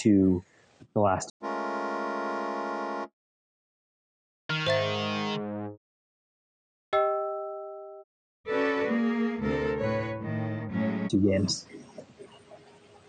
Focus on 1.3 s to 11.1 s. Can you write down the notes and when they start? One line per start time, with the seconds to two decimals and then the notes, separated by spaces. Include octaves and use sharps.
1.42 G#3 A3 C#4 F4 A#4
4.50 D#3 F6
4.67 G#2 C5 E5 A6
6.93 G4 D#5 G5 E6
8.48 C#4 F#4 A4 B4 D5
8.88 A#3 G#4
9.42 D2 C3 A4 A#4 C5
9.79 A2 B4 C#5
10.18 A2 D#3
10.70 A2 F#3 G#3 C#4